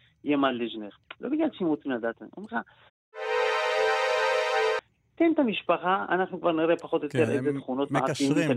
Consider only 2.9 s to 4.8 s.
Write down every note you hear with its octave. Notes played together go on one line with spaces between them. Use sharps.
A4 B4 C5 D#5 G5 A#5